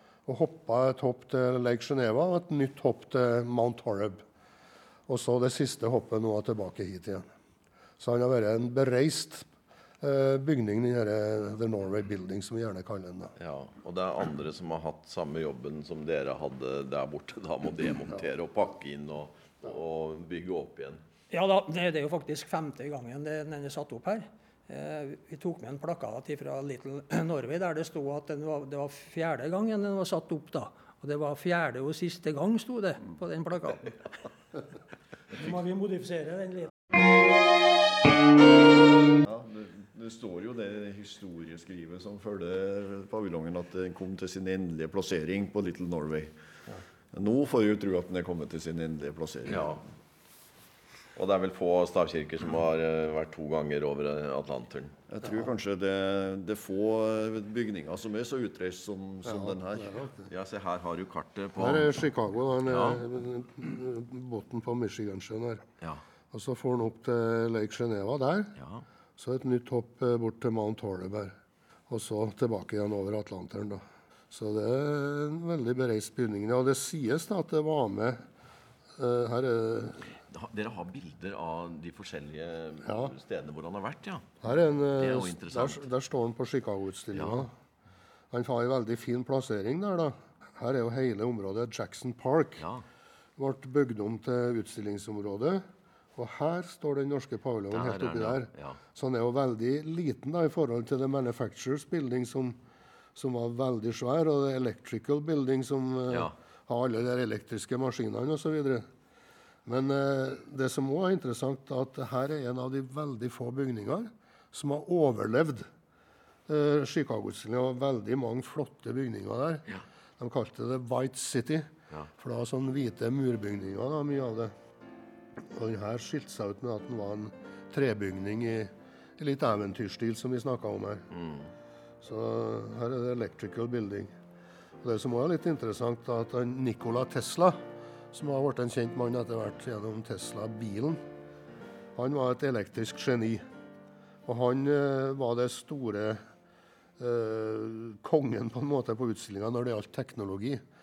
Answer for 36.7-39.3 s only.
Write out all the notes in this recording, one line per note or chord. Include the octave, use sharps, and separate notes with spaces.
F#3 F4 A#4 G#5
D#5 G#5
D3 D4 F#5
C4 E4 A#4 C5
D#4